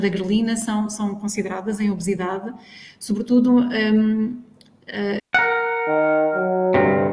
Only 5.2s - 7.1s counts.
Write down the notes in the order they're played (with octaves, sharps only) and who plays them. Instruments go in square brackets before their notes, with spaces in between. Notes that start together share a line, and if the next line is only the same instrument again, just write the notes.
[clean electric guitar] A#4 F#5
[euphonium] D#3
F#3
[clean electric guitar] D2 G2 C3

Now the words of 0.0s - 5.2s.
da grelina são, são consideradas em obesidade, sobretudo um, uh,